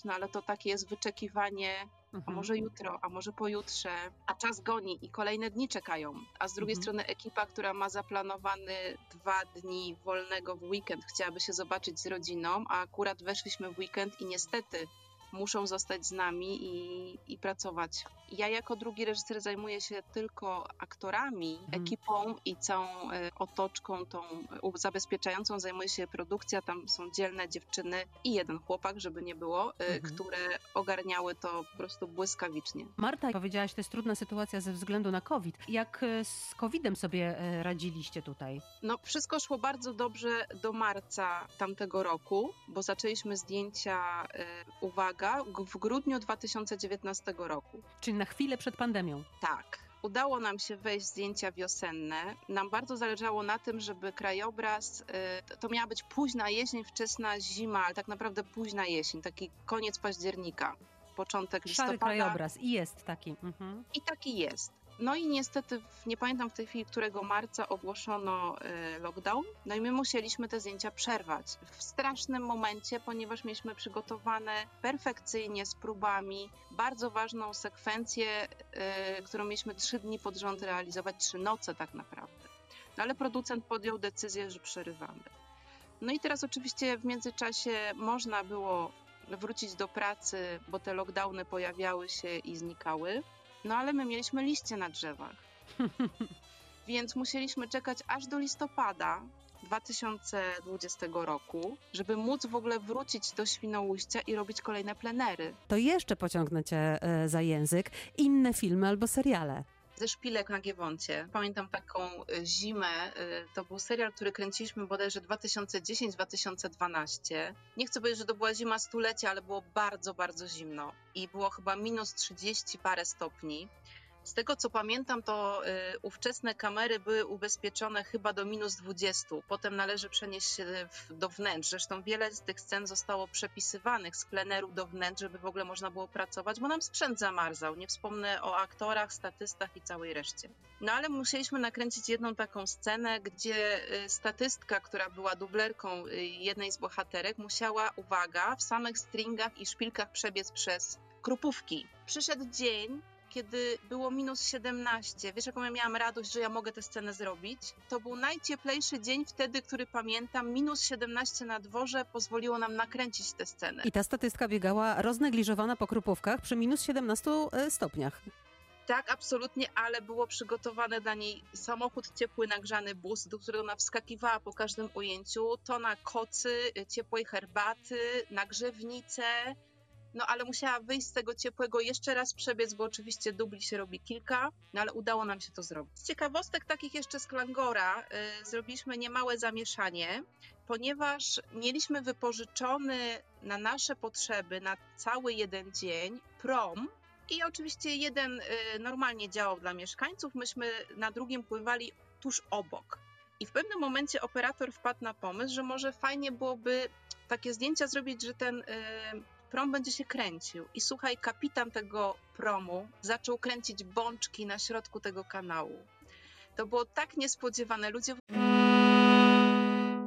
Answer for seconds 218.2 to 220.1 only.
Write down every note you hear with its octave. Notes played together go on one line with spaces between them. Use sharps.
G#3 B3